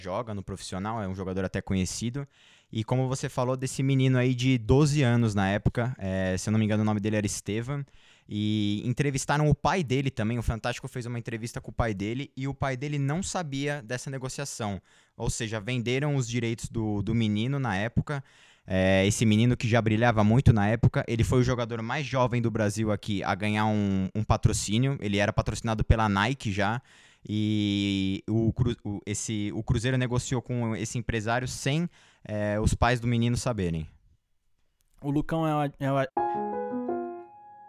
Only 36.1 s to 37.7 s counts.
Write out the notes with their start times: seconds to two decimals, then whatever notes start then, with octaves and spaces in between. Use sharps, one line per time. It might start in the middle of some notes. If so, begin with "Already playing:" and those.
36.17 F4 G#5
36.34 G#3
36.53 B4
36.71 B3
36.88 F4